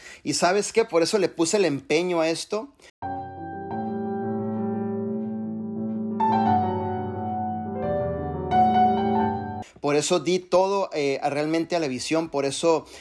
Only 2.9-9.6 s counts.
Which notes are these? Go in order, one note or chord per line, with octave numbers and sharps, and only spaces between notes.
F#2 G5
F#2
E3
G3
A2 G5
G3
G3
A2
A2
G3
G3
A2
A2
A2
E3
G3
A2
G3
G3
A5
A2 G5
G2 F#5
F#3
F#3
G2
A2
A2
E3
G3
C5
E2 D5
E2
D3
F#3
A2 F#5
G3
F#5
G3
G5
A2
A5
G2 G5
G2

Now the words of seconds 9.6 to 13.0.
por eso di todo eh, realmente a la visión, por eso